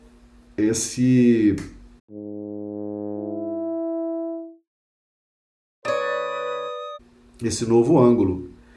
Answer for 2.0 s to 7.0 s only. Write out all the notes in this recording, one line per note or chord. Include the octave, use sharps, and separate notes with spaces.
G#2
E4
D2 B4 C#5 D5 D#6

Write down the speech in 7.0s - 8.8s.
esse novo ângulo.